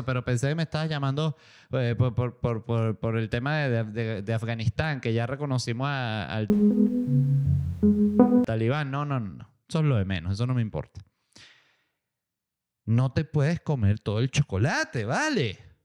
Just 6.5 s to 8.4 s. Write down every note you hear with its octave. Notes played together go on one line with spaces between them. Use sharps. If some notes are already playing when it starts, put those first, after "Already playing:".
Already playing: G#3
B3
C#3
F2
G#3
B3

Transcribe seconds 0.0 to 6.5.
Pero pensé que me estabas llamando eh, por, por- por- por- el tema de, de- de Afganistán, que ya reconocimos al